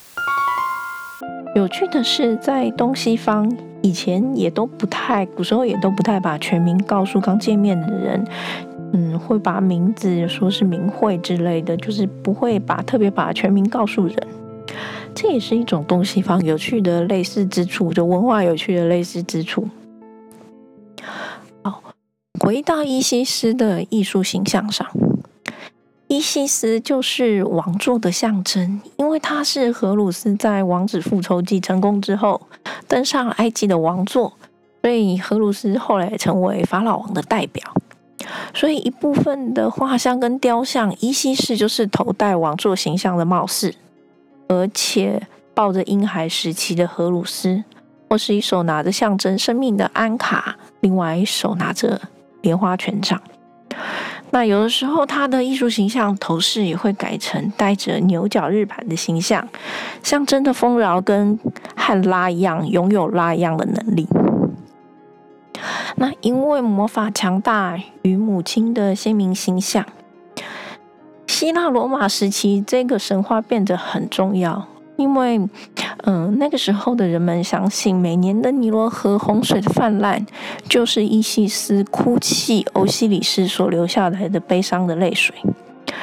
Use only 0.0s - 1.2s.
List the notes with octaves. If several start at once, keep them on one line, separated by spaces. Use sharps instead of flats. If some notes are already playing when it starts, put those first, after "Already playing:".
F6
C#6
C#6
B5
C6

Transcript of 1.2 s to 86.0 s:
有趣的是，在东西方以前也都不太，古时候也都不太把全名告诉刚见面的人，嗯，会把名字说是名讳之类的，就是不会把特别把全名告诉人。这也是一种东西方有趣的类似之处，就文化有趣的类似之处。好，回到伊西斯的艺术形象上。伊西斯就是王座的象征，因为他是荷鲁斯在王子复仇记成功之后登上埃及的王座，所以荷鲁斯后来成为法老王的代表。所以一部分的画像跟雕像，伊西斯就是头戴王座形象的貌似，而且抱着婴孩时期的荷鲁斯，或是一手拿着象征生命的安卡，另外一手拿着莲花权杖。那有的时候，他的艺术形象头饰也会改成带着牛角日盘的形象，象征的丰饶跟和拉一样，拥有拉一样的能力。那因为魔法强大与母亲的鲜明形象，希腊罗马时期这个神话变得很重要，因为。嗯，那个时候的人们相信，每年的尼罗河洪水的泛滥，就是伊西斯哭泣欧西里斯所留下来的悲伤的泪水。